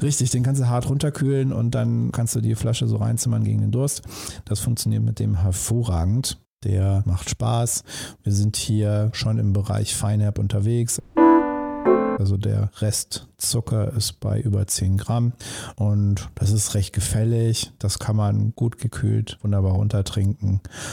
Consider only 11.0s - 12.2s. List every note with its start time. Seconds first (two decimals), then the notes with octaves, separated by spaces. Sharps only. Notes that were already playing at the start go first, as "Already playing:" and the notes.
11.17 B3 D4 E4
11.85 A3 C4 F#4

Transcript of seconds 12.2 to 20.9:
Also der Rest Zucker ist bei über 10 Gramm. Und das ist recht gefällig. Das kann man gut gekühlt wunderbar runtertrinken.